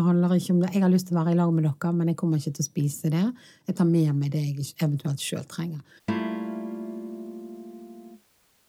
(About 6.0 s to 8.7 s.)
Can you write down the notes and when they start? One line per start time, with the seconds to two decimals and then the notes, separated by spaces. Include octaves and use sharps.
6.08 G3 A3 A#3 E4 F4